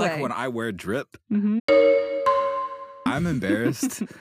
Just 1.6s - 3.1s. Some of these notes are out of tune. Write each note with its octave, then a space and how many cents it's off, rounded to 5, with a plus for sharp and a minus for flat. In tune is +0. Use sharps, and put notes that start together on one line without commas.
D#4 +0 A#4 -10 C#5 +0
C#5 +0 C6 +0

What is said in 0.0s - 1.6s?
It's like when I wear drip, Mhm.